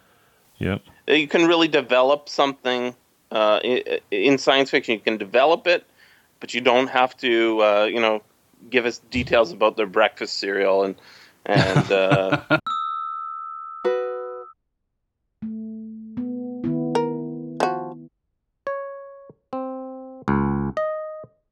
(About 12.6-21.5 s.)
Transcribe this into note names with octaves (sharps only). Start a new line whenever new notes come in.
D#6 E6
F#4 B4
A3
B3
D#3 B3 E4
A#4
F3 F#4
C#5
C4
C#2
D#5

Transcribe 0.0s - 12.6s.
yep. you can really develop something uh, i- in science fiction. You can develop it, but you don't have to, uh, you know, give us details about their breakfast cereal and and uh,